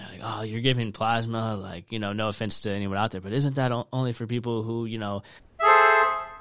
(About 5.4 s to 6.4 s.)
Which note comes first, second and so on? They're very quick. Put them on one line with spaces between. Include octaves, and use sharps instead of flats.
E5 G#4 A4 C5